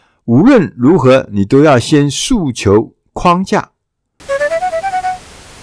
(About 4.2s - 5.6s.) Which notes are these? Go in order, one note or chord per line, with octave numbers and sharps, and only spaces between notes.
C#5
D5
E5
F#5
E5
G5
F#5
F#5